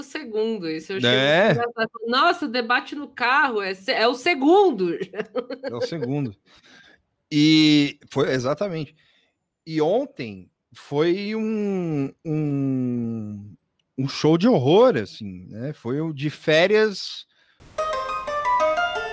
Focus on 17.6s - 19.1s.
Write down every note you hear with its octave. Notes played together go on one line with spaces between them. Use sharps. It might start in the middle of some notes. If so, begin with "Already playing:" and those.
D#5
C5
D#6
D5
B5
D#4
F5
A4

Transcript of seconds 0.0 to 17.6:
o segundo. Isso eu é. Nossa, o debate no carro é, é o segundo. É o segundo. E foi exatamente. E ontem foi um, um, um show de horror, assim, né? Foi o de férias